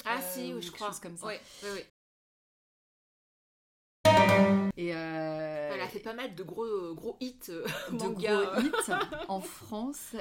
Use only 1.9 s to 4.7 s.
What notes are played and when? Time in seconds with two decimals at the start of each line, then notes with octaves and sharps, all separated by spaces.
4.05 D#4
4.17 G3
4.29 G3